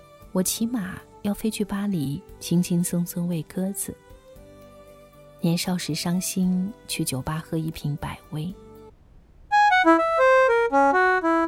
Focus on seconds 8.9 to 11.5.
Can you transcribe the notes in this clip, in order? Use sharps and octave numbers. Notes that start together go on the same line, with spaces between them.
G#5
F#5
E4
E5
C5
A#4
C#4
F#4
E4